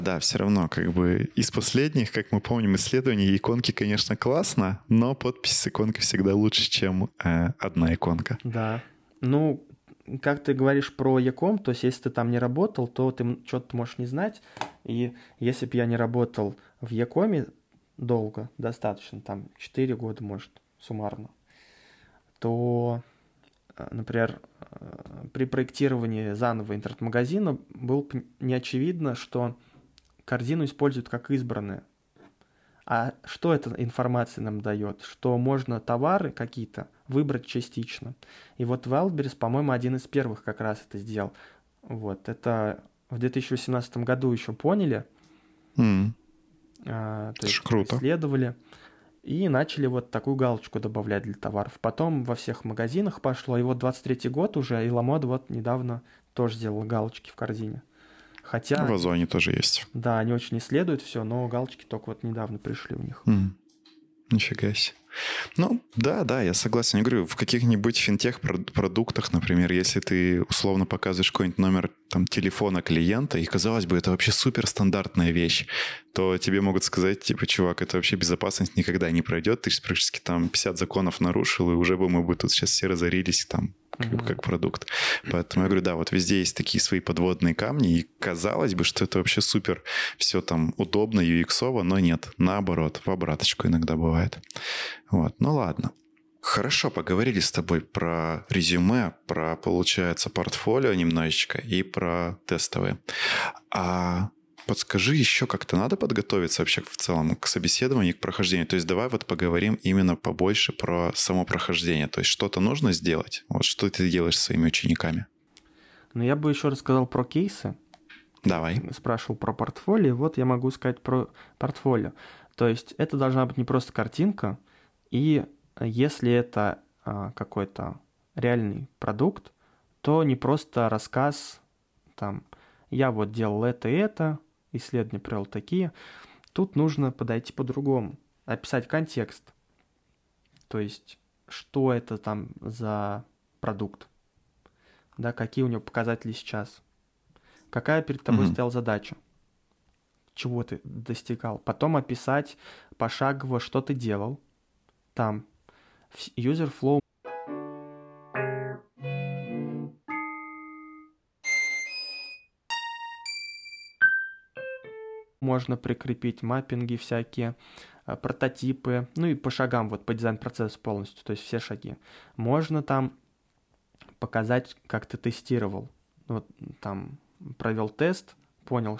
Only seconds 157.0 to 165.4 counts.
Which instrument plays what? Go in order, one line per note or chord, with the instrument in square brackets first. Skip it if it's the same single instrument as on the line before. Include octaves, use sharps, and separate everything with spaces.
[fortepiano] B4 E5 G#5
D3 D4 F#4
[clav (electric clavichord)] C3 G#3
[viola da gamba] C#3 F#3 B4
A#2 D3
[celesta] D#4 D#6 C7 C#7
[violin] C7
D#7
[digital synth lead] A#5
D7
[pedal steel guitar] G6
C5
A4